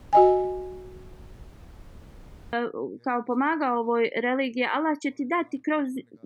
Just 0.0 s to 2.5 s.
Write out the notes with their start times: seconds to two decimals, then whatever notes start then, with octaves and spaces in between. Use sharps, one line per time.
0.13 F#4 D#5 G#5